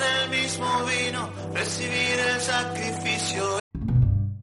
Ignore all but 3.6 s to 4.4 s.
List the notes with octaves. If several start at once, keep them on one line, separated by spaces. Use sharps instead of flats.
C#3
A2
B2
D3
G2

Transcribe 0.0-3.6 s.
del mismo vino, recibir el sacrificio